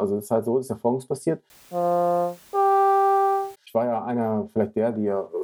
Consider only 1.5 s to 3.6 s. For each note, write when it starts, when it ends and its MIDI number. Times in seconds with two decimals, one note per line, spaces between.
1.73 2.28 53
2.55 3.48 67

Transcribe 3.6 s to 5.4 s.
Ich war ja einer, vielleicht der, die ja